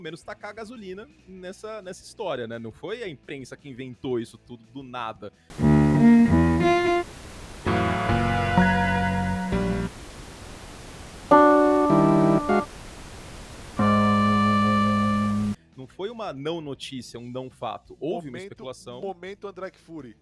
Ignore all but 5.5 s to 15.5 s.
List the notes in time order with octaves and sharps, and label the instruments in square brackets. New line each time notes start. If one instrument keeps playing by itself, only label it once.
[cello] D2
A#3
E2
F4
[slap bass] F2 [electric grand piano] A2 E3 F#3 [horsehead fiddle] B4 F5
[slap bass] F#1 F#2 [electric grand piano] A#2
[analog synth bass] F#3 [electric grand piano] A#5 F#6 G#6
[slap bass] A#1 [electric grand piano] G3
[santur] D4 [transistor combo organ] F#4
[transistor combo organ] D#3 G3 E4
G#3 F#4 F5
[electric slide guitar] G#2 [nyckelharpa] D5